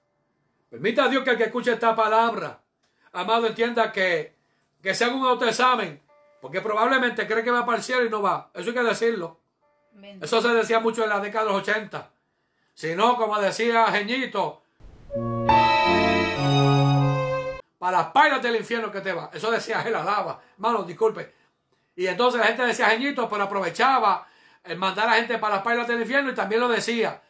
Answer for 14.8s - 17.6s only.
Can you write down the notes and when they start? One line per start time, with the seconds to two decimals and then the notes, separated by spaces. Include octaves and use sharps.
15.13 A#2 C#5
15.49 E4 D#5 A5 E6
15.85 F#2 A3 F4
16.36 C#3 C#5 F#5 D#6
16.98 C5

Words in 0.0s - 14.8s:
Permita a Dios que el que escuche esta palabra, amado, entienda que, que se haga un autoexamen, porque probablemente cree que va para el cielo y no va. Eso hay que decirlo. Eso se decía mucho en la década de los 80. Si no, como decía Geñito,